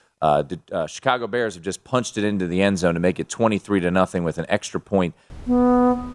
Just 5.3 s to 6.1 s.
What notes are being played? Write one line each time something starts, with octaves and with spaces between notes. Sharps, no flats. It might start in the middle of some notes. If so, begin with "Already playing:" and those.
B3